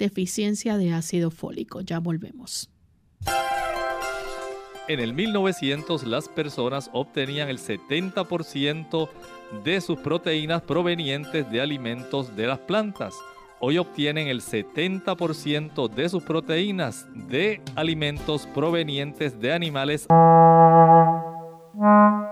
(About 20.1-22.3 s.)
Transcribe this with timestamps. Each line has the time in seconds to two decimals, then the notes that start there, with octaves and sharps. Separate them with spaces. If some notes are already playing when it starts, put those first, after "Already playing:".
Already playing: E3
21.76 G#3